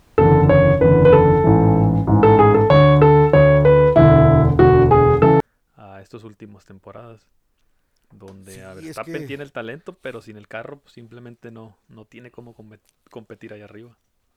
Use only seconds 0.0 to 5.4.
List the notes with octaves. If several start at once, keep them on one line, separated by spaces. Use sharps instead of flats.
F#1 E2 D3 A4
C#5
F#1 E2 D3 B4
B4
A4
A1 G#2 E3
A1 G#2 E3
A4
G#4
A4
D2 D3 C#5
A4
D2 D3 C#5
B4
E1 D2 D3 E4
E1 D2 D3 F#4
G#4
C#3 E3 A4